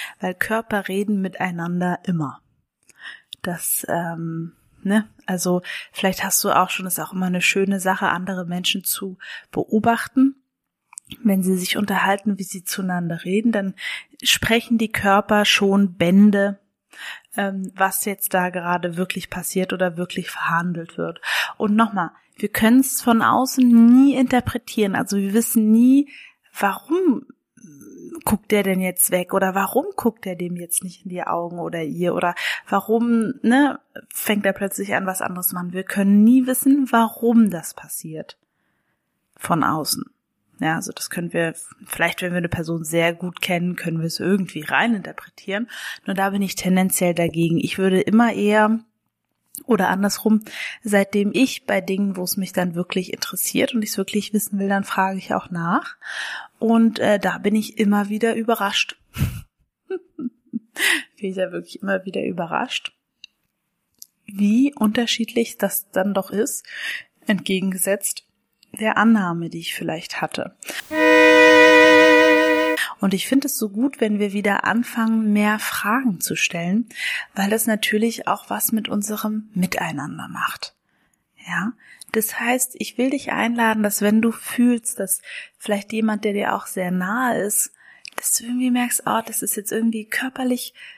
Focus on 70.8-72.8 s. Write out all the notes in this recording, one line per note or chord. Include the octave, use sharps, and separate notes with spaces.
D#4 B4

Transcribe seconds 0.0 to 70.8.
Weil Körper reden miteinander immer. Das ähm, Ne? Also vielleicht hast du auch schon, ist auch immer eine schöne Sache, andere Menschen zu beobachten. Wenn sie sich unterhalten, wie sie zueinander reden, dann sprechen die Körper schon Bände, ähm, was jetzt da gerade wirklich passiert oder wirklich verhandelt wird. Und nochmal, wir können es von außen nie interpretieren. Also wir wissen nie, warum guckt der denn jetzt weg oder warum guckt er dem jetzt nicht in die Augen oder ihr oder warum, ne, fängt er plötzlich an, was anderes zu machen. Wir können nie wissen, warum das passiert. Von außen. Ja, also das können wir, vielleicht wenn wir eine Person sehr gut kennen, können wir es irgendwie reininterpretieren. Nur da bin ich tendenziell dagegen. Ich würde immer eher oder andersrum, seitdem ich bei Dingen, wo es mich dann wirklich interessiert und ich es wirklich wissen will, dann frage ich auch nach. Und äh, da bin ich immer wieder überrascht. bin ich ja wirklich immer wieder überrascht, wie unterschiedlich das dann doch ist, entgegengesetzt der Annahme, die ich vielleicht hatte.